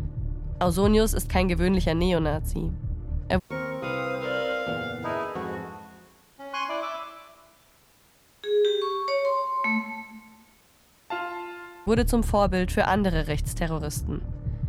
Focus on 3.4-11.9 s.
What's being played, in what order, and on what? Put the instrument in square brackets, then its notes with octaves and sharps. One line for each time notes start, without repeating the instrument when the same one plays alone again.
[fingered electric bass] D#2 [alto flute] C4 [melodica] A#4 C#6
[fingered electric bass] C2 [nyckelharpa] B4 [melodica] F5 D#6
[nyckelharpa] A#4 D5 [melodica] F5
[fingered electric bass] F#1 E2 A#2 [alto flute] F#5
[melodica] D#4 E4 [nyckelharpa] G#4 B4 [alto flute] A5
[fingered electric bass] F2 G#2 [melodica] F#4 [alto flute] A5
[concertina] C#4
G#5 C6 C#6 F#6
E4 D5
E5 D6
[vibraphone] G#4
G4
C#6
C#5
C6
A3
[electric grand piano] F4 F5 A5